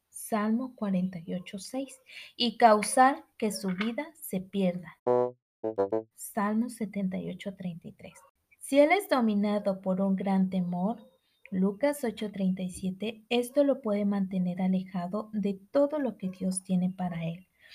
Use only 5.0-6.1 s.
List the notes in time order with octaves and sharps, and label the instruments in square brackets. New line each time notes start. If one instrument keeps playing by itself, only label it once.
[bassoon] B2
A2
G2
A2